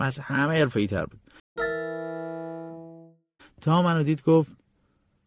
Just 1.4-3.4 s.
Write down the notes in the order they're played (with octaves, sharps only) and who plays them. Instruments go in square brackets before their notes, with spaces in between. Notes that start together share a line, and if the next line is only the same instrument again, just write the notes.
[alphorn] E3 [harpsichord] A#4 E5 A5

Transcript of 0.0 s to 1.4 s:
از همه حرفه‌ای تر بود.